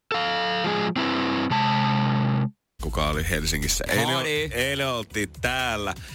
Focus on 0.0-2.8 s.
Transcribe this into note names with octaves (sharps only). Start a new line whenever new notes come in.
A4 F5
F3 G#3 G#4
C4 E4 B4
C3 G#3 A5